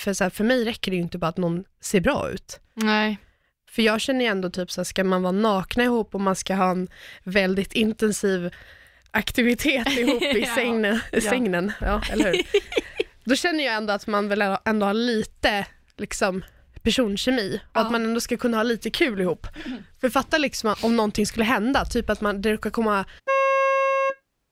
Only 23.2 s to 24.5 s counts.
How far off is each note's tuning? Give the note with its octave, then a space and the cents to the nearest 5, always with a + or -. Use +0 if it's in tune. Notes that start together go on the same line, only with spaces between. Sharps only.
C#5 -40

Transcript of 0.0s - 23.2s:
För, så här, för mig räcker det ju inte bara att någon ser bra ut. Nej. För jag känner ju ändå typ så här, ska man vara nakna ihop och man ska ha en väldigt intensiv aktivitet ihop i sängen, Ja. sängen ja, eller hur? Då känner jag ändå att man väl ändå har lite liksom personkemi och Ja. att man ändå ska kunna ha lite kul ihop. För fatta liksom om någonting skulle hända, typ att man, det råkar komma